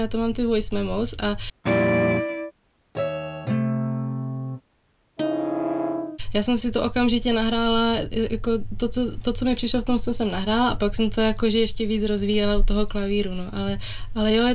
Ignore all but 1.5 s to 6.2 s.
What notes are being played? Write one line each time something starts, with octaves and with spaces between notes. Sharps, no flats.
F2 A#2 G3 E4 D5
D#2 C#5 E5
C3 A3
F2 C#3 D#4 E4